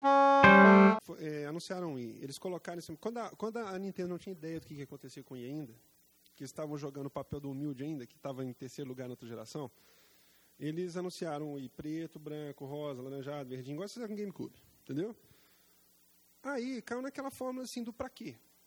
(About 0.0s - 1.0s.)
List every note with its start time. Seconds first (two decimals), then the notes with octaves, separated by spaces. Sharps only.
0.04 C#4
0.44 G3 C5
0.63 A3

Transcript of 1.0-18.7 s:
é, anunciaram o Wii, eles colocaram isso. Quando a, quando a Nintendo não tinha ideia do que ia acontecer com o Wii ainda, que estavam jogando o papel do humilde ainda, que estava em terceiro lugar na outra geração, eles anunciaram o Wii preto, branco, rosa, laranjado, verdinho, igual vocês com GameCube, entendeu? Aí caiu naquela fórmula assim do para quê.